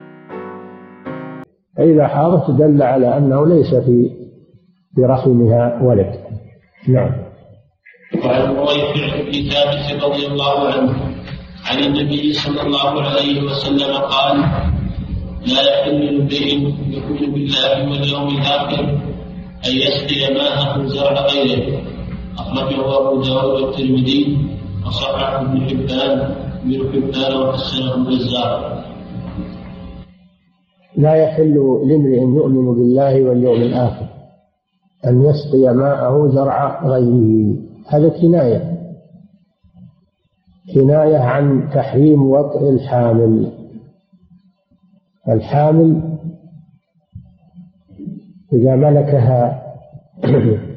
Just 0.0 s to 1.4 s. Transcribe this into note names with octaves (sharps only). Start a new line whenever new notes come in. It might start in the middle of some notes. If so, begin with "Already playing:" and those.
Already playing: D#3 F#3 B3
G2 F#3 B3 F#4 A4
C3 D#3 F#3 C4